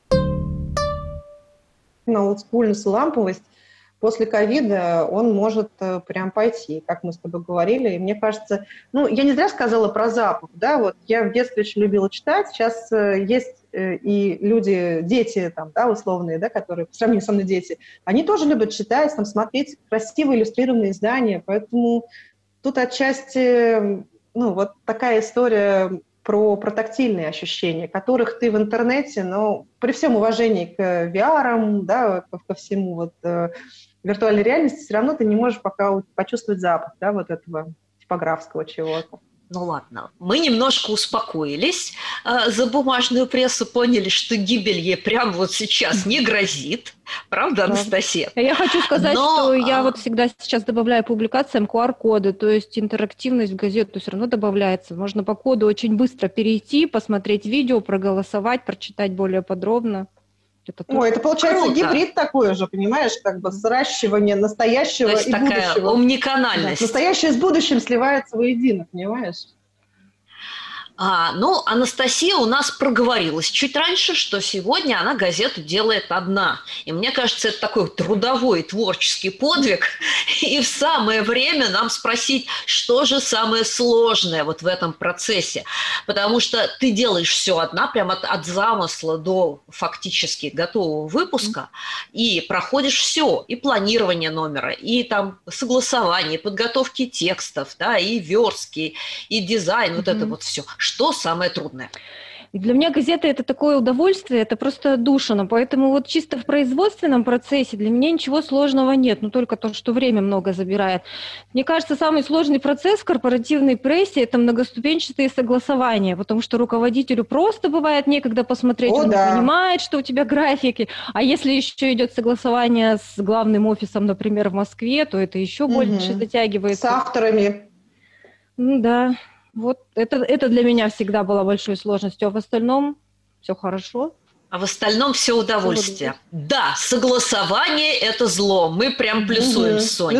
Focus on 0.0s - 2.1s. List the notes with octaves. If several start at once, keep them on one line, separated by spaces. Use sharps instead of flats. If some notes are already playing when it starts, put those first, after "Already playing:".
E1 D2 D3 F#3 C5
D5